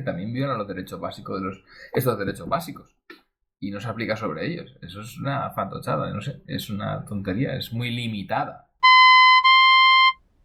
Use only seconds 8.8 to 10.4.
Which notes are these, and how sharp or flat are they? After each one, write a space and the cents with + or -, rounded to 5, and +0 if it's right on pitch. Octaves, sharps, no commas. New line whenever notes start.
C6 -40
C6 +0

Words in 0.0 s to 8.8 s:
también violan los derechos básicos de los, estos derechos básicos. Y no se aplica sobre ellos. Eso es una fantochada, no sé, es una tontería, es muy limitada.